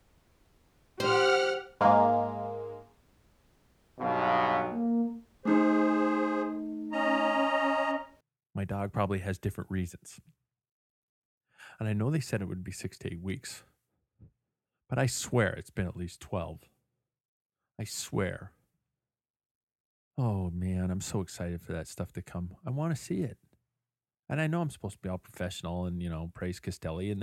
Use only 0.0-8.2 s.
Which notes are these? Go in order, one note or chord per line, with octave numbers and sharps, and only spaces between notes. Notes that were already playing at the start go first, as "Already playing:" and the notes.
G4 C5 F#5 F6
G#2 G#3 A#3
B1 G2 B2 F5
A#3
A3 D#4 G#4 C5
C#4 D#5 A#5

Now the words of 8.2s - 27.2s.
My dog probably has different reasons. And I know they said it would be six to eight weeks, but I swear it's been at least 12. I swear. Oh man, I'm so excited for that stuff to come. I want to see it. And I know I'm supposed to be all professional and, you know, praise Castelli and